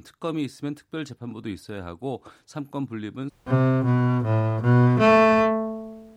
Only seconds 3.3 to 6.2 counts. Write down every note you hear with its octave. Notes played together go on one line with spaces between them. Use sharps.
C3
B2
A2
B2
A3